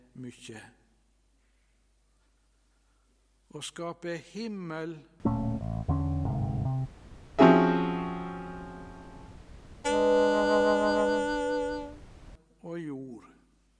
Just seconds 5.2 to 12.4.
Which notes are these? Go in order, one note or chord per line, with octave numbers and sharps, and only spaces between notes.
D1 A#2 A3 C#4
A1
E2 D3 C#4
D1 G1 G#2 C3
C3
F3 C4 C#4 F#4 G#4 E5
G#3 D4 B4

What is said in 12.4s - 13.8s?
og jord